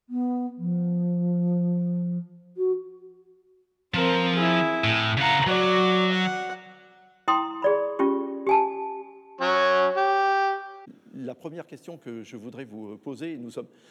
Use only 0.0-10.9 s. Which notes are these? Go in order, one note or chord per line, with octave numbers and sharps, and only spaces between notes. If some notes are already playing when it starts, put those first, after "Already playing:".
B3
F3
F#4
F3 C4 A#4
E4 G#4
A2
C#3 F5 F#5 A#5
F#3 F#4 D5
F#5
E4 G5 A#5 C6 D#6
G#4 D5 B5
C#4 F4 G4 C#6
G4 G#5 A5
F#3 C#4 C#5
G4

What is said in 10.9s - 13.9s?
la première question que je voudrais vous poser, et nous sommes